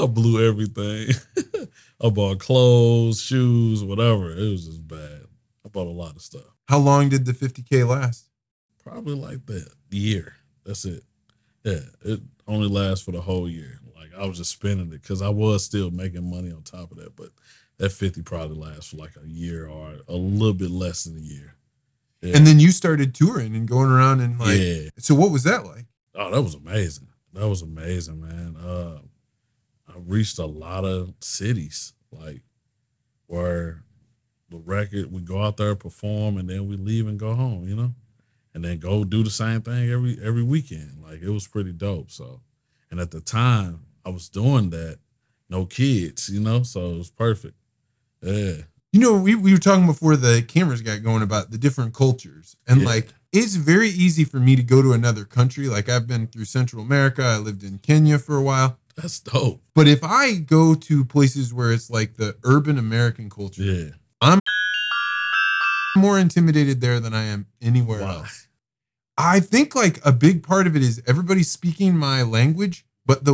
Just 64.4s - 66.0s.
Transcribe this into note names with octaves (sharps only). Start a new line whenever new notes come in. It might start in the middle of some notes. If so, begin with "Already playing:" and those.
F#6 G#6 G7
F7
D6 F6
E6 G6 E7
D6 F6 E7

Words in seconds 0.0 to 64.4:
I blew everything. I bought clothes, shoes, whatever. It was just bad. I bought a lot of stuff. How long did the 50k last? Probably like that year. That's it. Yeah, it only lasts for the whole year. Like I was just spending it because I was still making money on top of that, but that fifty probably lasts for like a year or a little bit less than a year. Yeah. And then you started touring and going around and like. yeah, So what was that like? oh, that was amazing. That was amazing, man. Uh, I reached a lot of cities, like where the record we go out there perform and then we leave and go home, you know, and then go do the same thing every every weekend. Like it was pretty dope. So, and at the time I was doing that, no kids, you know, so it was perfect. Yeah, You know, we, we were talking before the cameras got going about the different cultures. And Yeah. like, it's very easy for me to go to another country. Like, I've been through Central America, I lived in Kenya for a while. that's dope. But if I go to places where it's like the urban American culture, Yeah, I'm